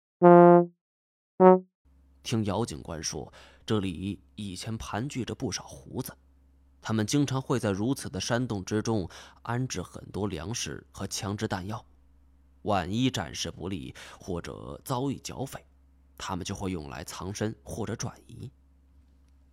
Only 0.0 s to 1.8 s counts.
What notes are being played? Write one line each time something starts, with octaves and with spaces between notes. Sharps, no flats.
F3
F#3